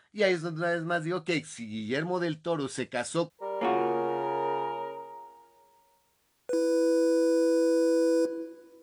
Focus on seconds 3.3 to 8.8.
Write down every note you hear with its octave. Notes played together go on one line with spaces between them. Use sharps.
G3 A#4
C#3 A#3 F4 F#4
E4 B4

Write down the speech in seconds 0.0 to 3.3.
Y ahí es donde una vez más digo que si Guillermo del Toro se casó